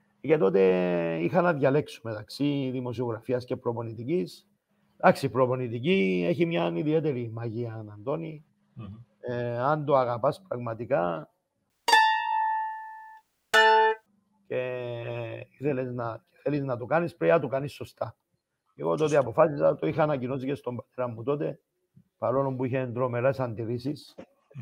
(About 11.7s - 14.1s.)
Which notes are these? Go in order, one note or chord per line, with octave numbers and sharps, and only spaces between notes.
A5 A#5
A3 A5 F#6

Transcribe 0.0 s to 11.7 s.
Και τότε είχα να διαλέξω μεταξύ δημοσιογραφίας και προπονητικής. Εντάξει, η προπονητική έχει μια ιδιαίτερη μαγεία, Αντώνη. Ε, αν το αγαπάς πραγματικά